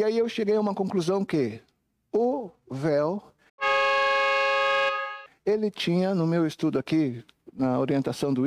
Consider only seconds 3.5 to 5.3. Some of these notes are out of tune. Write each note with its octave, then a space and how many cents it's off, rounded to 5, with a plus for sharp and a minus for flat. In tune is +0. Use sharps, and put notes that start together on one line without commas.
G#4 +0 C#5 -25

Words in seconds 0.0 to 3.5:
aí eu cheguei a uma conclusão que o véu,